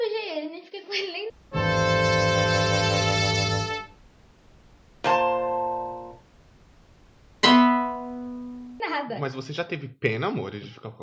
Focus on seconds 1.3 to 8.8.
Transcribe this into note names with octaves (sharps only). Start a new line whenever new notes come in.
G#1 E2 G2 A4 C5
A#2 C5 A5
B3 E5 B5 C6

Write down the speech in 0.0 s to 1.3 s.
beijei ele, nem fiquei com ele, nem